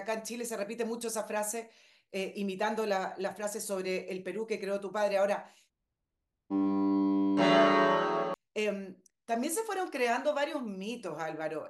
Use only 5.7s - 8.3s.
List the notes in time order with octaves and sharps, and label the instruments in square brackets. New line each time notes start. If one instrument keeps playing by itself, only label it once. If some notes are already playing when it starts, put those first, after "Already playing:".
[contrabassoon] G2
[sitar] E2 A2 F#3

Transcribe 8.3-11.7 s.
eh, también se fueron creando varios mitos, Álvaro.